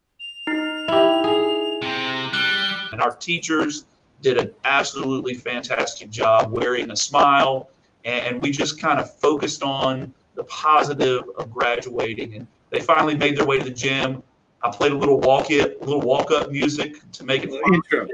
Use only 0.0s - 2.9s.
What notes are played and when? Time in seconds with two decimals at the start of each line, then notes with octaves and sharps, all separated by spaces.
0.20 F7
0.47 D#4
0.88 E4 G4
1.24 G#4
1.82 C3 A#5
2.33 G3 F#6 G7